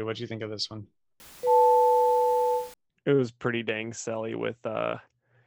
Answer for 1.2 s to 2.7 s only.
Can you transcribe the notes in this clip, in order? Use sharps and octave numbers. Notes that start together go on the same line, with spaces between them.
B4 A5